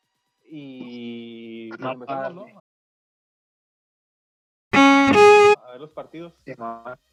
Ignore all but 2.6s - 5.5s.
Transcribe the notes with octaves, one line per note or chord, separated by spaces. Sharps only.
C#4
G#4